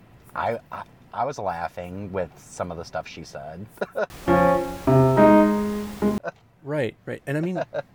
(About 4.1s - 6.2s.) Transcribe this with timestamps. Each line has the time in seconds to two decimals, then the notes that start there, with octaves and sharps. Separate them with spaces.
4.28 F3 C#4
4.87 C3
5.17 G#3 D#4
6.02 G#3